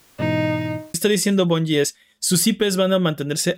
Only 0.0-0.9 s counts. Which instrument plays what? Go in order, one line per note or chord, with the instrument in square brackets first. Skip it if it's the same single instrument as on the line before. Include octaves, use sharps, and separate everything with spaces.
[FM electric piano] G#2 B2 E3 [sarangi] D#4